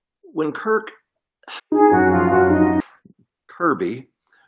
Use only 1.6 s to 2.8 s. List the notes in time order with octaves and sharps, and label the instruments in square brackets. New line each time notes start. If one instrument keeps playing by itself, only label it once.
[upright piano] D#4 [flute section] G#4
[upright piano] F#2 [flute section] F#4
[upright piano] F3 [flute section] F4
[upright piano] F#2 [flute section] F#4
[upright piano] D#4 [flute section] D#5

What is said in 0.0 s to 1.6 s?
when Kirk